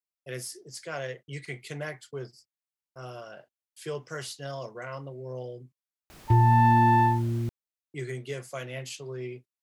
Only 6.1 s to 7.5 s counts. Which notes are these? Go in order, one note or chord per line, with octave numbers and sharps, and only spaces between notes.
A#2 A5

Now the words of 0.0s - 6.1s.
and it's it's got a you can connect with uh, field personnel around the world